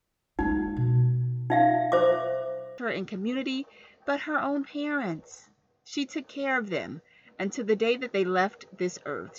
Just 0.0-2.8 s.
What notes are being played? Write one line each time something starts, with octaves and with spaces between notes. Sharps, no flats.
G#3 A#3 D#4
B2
D#4 E5 F5
C5 E5 D6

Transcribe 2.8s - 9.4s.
her in community, but her own parents. She took care of them until the day that they left this earth.